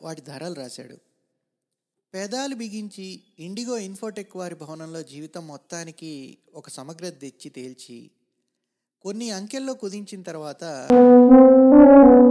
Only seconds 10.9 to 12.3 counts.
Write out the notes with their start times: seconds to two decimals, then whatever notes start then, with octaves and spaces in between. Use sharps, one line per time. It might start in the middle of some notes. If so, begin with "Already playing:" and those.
Already playing: B3
11.28 C4
11.72 D4
11.83 C#4
12.03 B3